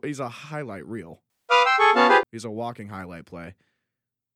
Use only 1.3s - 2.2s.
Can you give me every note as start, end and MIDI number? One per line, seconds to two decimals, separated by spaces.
1.50 1.63 71
1.50 1.63 77
1.50 1.63 86
1.50 1.63 87
1.50 1.63 89
1.66 1.76 79
1.66 1.76 84
1.66 1.76 88
1.79 1.91 68
1.79 1.91 69
1.79 1.91 85
1.95 2.07 59
1.95 2.07 61
1.95 2.07 66
1.95 2.07 77
1.95 2.07 81
2.09 2.17 65
2.09 2.17 67
2.09 2.17 68
2.09 2.17 71
2.09 2.17 72
2.09 2.17 77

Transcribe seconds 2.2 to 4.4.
He's a walking highlight play.